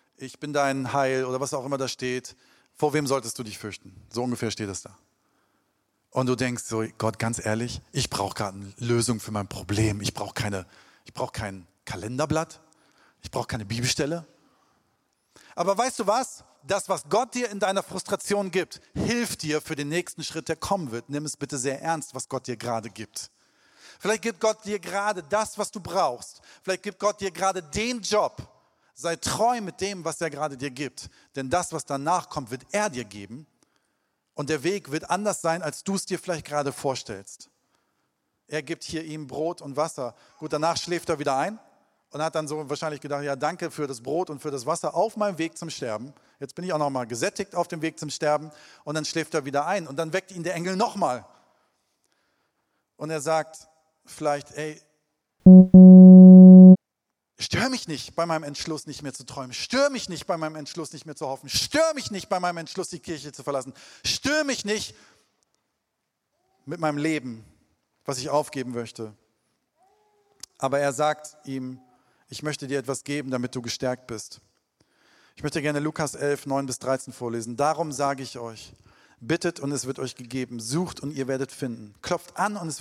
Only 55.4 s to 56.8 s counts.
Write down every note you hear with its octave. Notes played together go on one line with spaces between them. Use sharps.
F#3
F#3